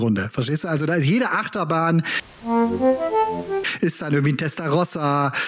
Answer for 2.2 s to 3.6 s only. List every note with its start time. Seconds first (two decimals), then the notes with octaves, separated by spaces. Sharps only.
2.43 A#3
2.63 F#2
2.79 C4
2.97 E4
3.11 A4
3.25 F2
3.48 G4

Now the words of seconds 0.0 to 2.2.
Grunde. Verstehst du? Also da ist jede Achterbahn